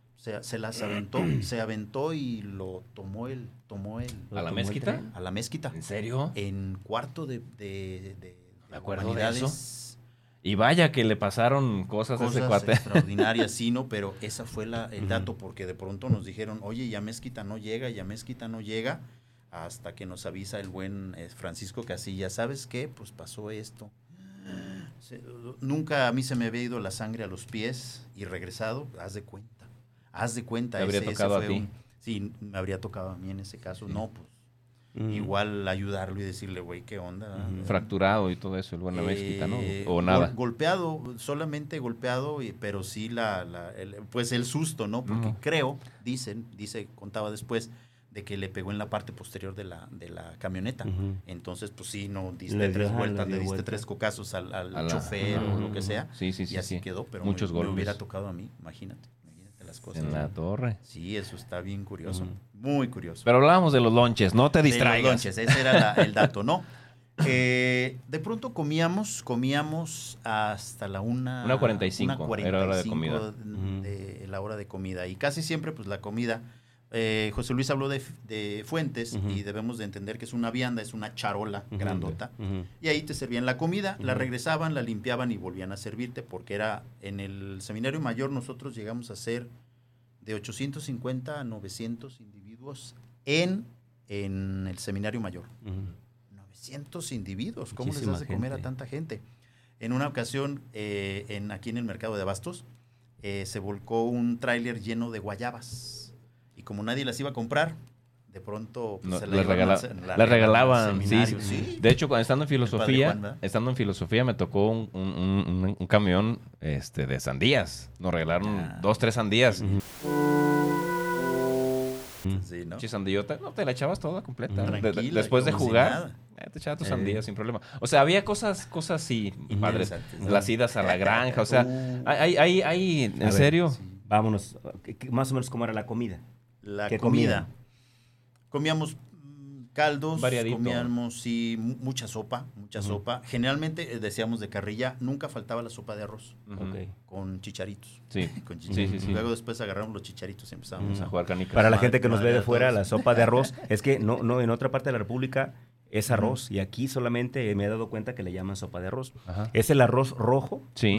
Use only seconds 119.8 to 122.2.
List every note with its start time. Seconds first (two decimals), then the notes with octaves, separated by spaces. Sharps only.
120.03 D3 F3 B4
121.16 C3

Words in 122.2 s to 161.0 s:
Sí, ¿no? Sandillota, no, te la echabas toda completa. Ujú. De- después de si jugar, eh, te echabas tus Eh. sandías sin problema. O sea, había cosas, cosas sí, padres. Las idas a la granja, o sea, Uh. hay, hay, hay, ¿en A ver, serio? Sí. Vámonos. ¿Qué- qué- Más o menos cómo era la comida. La ¿Qué comida. Comíamos mm, caldos, Variadito. comíamos sí, mu- mucha sopa, mucha sopa. Generalmente eh, decíamos de carrilla, nunca faltaba la sopa de arroz con chicharitos. Sí, Con sí, chicharitos. sí, sí. Luego después agarramos los chicharitos y empezamos a a jugar canicas. Para la gente que nos ve de fuera, todos. la sopa de arroz, es que no, no, en otra parte de la República es arroz. Y aquí solamente me he dado cuenta que le llaman sopa de arroz. Ajá. Es el arroz rojo Sí.